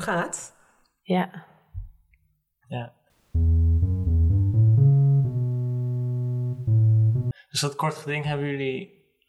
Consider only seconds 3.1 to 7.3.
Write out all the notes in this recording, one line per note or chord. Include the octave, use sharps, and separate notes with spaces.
E2
F#2
E2
G2
A2
C#3
B2
A2
B2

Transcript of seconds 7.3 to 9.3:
Dus dat kort geding hebben jullie